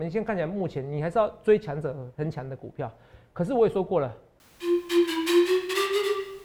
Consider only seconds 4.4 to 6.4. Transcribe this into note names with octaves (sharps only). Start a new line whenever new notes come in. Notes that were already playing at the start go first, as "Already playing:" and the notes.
F4
F4
E4
F4
F#4
F#4
G4
G#4
G4